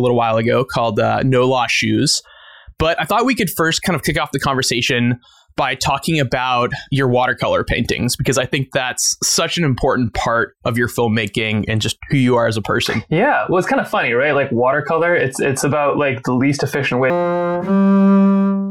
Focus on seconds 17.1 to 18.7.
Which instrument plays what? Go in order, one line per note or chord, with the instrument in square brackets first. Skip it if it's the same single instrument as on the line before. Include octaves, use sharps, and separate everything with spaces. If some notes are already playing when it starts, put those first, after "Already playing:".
Already playing: [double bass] F3
G3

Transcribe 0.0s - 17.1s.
little while ago called uh, No Lost Shoes. But I thought we could first kind of kick off the conversation by talking about your watercolor paintings because I think that's such an important part of your filmmaking and just who you are as a person. Yeah, well, it's kind of funny, right? Like watercolor, it's it's about like the least efficient way